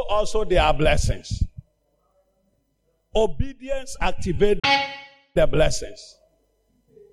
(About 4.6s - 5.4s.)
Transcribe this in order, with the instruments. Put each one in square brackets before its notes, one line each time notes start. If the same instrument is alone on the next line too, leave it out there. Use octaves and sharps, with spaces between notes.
[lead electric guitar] C#4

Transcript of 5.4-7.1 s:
the blessings.